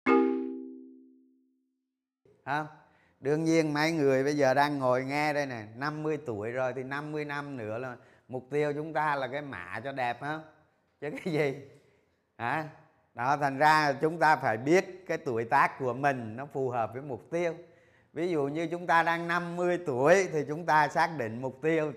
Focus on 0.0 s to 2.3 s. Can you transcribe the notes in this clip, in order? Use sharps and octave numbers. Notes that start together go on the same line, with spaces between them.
C4 E4 G4 A#4 G#5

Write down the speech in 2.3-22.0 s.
Không đương nhiên mấy người bây giờ đang ngồi nghe đây nè 50 tuổi rồi thì 50 năm nữa là mục tiêu chúng ta là cái mạ cho đẹp không chứ cái gì? Hả? Đó, thành ra chúng ta phải biết cái tuổi tác của mình nó phù hợp với mục tiêu ví dụ như chúng ta đang 50 tuổi thì chúng ta xác định mục tiêu